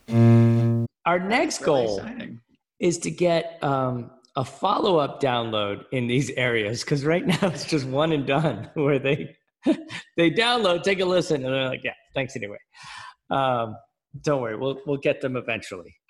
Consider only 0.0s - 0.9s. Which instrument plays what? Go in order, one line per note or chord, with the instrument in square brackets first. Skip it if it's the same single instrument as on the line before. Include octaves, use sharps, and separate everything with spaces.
[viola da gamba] A#2